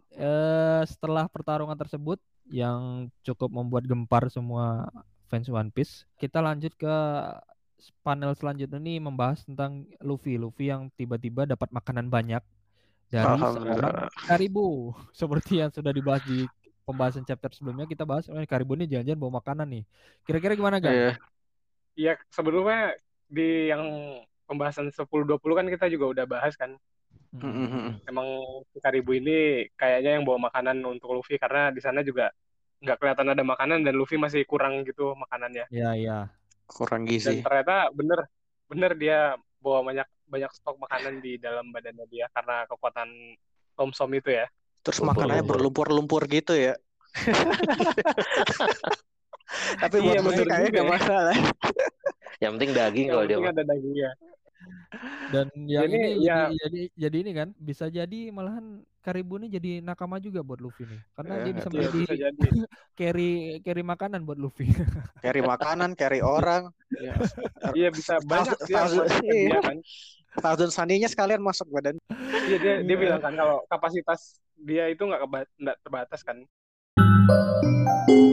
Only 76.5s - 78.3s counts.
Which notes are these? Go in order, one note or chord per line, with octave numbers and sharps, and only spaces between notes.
G#2 F3 G3 E6 F#6
C5 D5 D#5
B2 D4
F5 G5
C4 F#4 G#4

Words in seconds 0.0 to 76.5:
Uh, setelah pertarungan tersebut yang cukup membuat gempar semua fans One Piece. Kita lanjut ke panel selanjutnya nih membahas tentang Luffy. Luffy yang tiba-tiba dapat makanan banyak dari seorang Karibu. Seperti yang sudah dibahas di pembahasan chapter sebelumnya kita bahas oh, Karibu ini jangan-jangan bawa makanan nih. Kira-kira gimana guys? Iya, yeah. sebelumnya di yang pembahasan 10-20 kan kita juga udah bahas kan Mm-hmm. Emang Karibu ini kayaknya yang bawa makanan untuk Luffy karena di sana juga nggak kelihatan ada makanan dan Luffy masih kurang gitu makanannya. Iya iya. Kurang gizi. Dan ternyata bener bener dia bawa banyak banyak stok makanan di dalam badannya dia karena kekuatan Tom Som itu ya. Terus lumpur, makanannya berlumpur-lumpur gitu ya. Tapi buat iya, Luffy kayaknya nggak ya. masalah. Yang penting daging kalau dia. ada dagingnya. Dan yang jadi, ini ya, jadi, jadi ini kan bisa jadi malahan Karibu ini jadi nakama juga buat Luffy nih. Karena ya, dia bisa menjadi ya, carry carry makanan buat Luffy. carry makanan, carry orang. Iya, ya, bisa banyak thousand, iya. kan. Thousand sandinya sekalian masuk badan. Iya dia dia bilang kan kalau kapasitas dia itu nggak nggak terbatas kan.